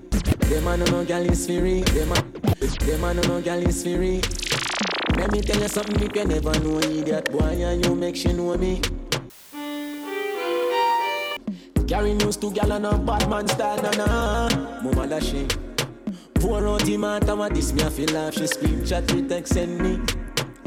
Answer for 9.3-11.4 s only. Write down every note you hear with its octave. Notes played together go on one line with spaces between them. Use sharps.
D4
G4 G#4
F4 B4
G4 A#5
D5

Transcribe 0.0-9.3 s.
The man no girl is free. The man, the man no girl is free. Let me tell you something if you never know idiot boy and you make she know me.